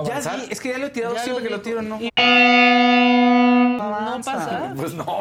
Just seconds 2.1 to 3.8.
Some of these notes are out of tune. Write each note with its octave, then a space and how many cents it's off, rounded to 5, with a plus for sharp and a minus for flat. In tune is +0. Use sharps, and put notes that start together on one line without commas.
B3 +0 F5 +45